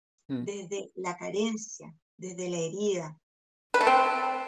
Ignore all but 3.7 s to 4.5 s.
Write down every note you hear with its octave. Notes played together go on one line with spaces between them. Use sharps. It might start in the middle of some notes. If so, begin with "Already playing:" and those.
B4
A3
C4